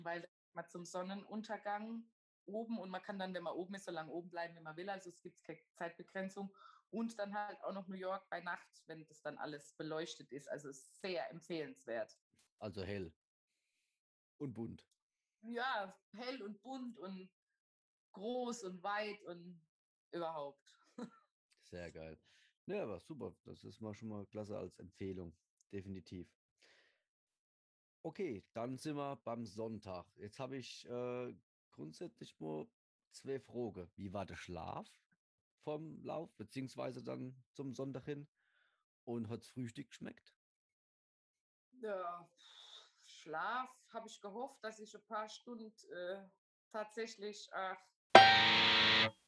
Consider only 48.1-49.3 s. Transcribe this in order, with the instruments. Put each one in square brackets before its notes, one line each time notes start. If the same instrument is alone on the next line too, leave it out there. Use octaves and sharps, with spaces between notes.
[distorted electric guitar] A2 A#4 [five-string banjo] G5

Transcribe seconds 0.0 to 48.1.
weil man zum Sonnenuntergang oben und man kann dann, wenn man oben ist, so lange oben bleiben, wie man will. Also es gibt keine Zeitbegrenzung. Und dann halt auch noch New York bei Nacht, wenn das dann alles beleuchtet ist. Also sehr empfehlenswert. Also hell und bunt. Ja, hell und bunt und groß und weit und überhaupt. Sehr geil. Ja, aber super. Das ist mal schon mal klasse als Empfehlung. Definitiv. Okay, dann sind wir beim Sonntag. Jetzt habe ich äh, grundsätzlich nur zwei Fragen. Wie war der Schlaf vom Lauf, beziehungsweise dann zum Sonntag hin? Und hat das Frühstück geschmeckt? Ja, Schlaf habe ich gehofft, dass ich ein paar Stunden äh, tatsächlich äh,